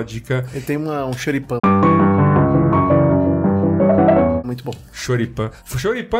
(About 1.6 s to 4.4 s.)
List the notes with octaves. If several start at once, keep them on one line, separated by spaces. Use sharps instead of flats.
G2 D6
E3 C#6
G2
D3
C#2
C#3 E3
F#2 C#6
C#3 E3 D5
F#2
E3
G2
E3
G2 C#5
E5
E3 F#5
E5
E2 C#5